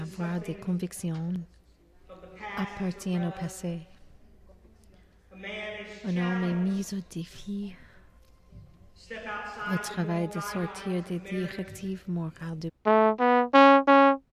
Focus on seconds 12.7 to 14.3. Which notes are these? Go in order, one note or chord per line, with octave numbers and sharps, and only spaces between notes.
A3
B3
C#4
C#4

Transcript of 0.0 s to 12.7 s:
avoir des convictions appartiennent au passé. Un homme est mis au défi the travail de sortir des directives morales du